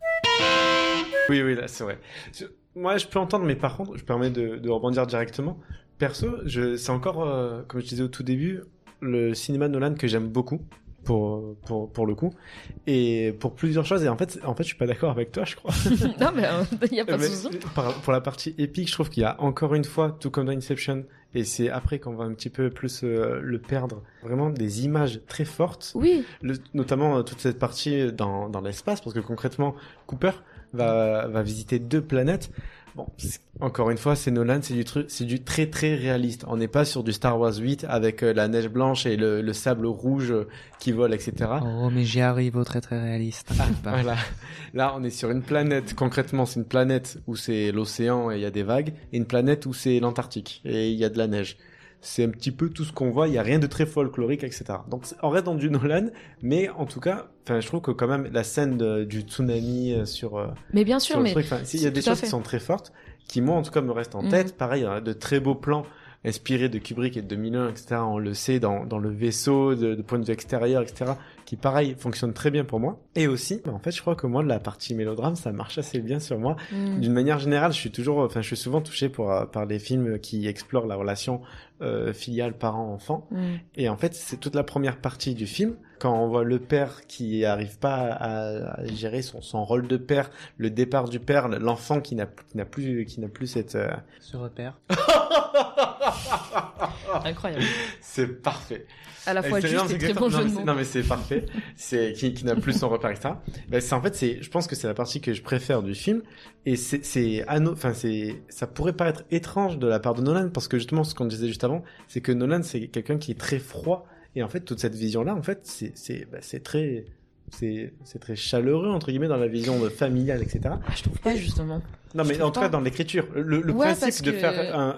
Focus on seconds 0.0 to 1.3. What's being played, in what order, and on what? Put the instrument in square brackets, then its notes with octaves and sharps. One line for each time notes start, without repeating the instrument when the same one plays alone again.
[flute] E5
[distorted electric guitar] A#4 [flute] B5
[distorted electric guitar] E4 F#5 [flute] C5
[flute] C#5